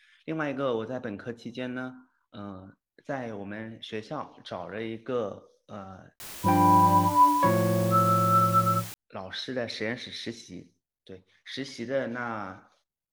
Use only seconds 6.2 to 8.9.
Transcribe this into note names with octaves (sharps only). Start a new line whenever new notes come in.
G2 F3 D4 G5 B5
A2 F3 C#5
E6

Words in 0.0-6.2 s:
另外一个，我在本科期间呢，嗯，在我们学校找了一个呃